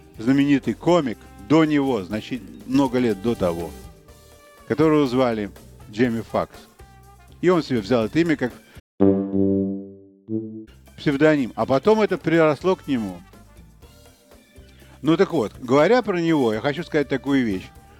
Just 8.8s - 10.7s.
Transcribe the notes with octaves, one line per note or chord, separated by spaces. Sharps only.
G2
G2
A2